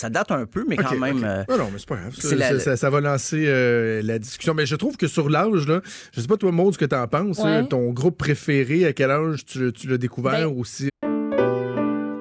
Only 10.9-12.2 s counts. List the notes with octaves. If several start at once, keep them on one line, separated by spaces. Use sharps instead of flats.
A3 D4
C#5
B2 G4 B4
A3 D4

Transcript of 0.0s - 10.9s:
Ça date un peu, mais quand même... ok. euh, Non, non, mais c'est pas grave. Ça, c'est la- ça- ça- ça va lancer euh, la discussion. Mais je trouve que sur l'âge, là, je sais pas toi, Maud, ce que t'en penses. Ouais. ton groupe préféré, à quel âge tu, tu l'as découvert Ben, aussi?